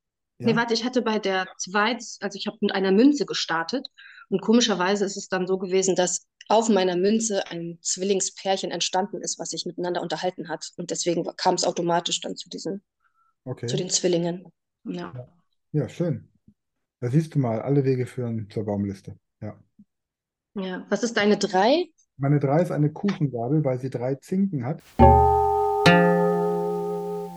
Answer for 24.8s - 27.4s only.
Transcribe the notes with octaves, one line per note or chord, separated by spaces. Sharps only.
D#2 B2 G#4 C#5 G5 A5
F3